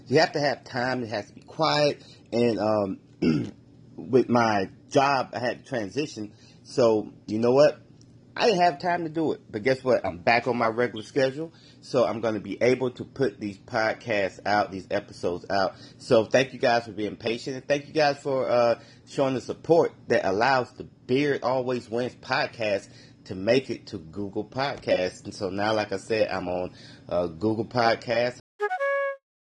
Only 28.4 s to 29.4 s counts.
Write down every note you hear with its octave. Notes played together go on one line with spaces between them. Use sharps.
G#4
F#5
C#5